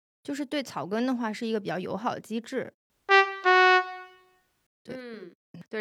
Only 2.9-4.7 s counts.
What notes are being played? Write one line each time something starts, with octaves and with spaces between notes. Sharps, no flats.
G4
F#4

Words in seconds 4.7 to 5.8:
对，嗯，对。